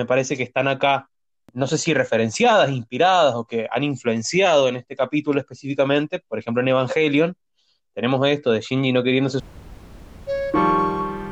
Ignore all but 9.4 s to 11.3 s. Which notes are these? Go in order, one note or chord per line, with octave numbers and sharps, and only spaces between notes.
C#5
D#3 F3 G3 C#6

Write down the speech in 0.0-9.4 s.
parece que están acá no sé si referenciadas, inspiradas o que han influenciado en este capítulo específicamente, por ejemplo en Evangelion, tenemos esto de Shinji no queriéndose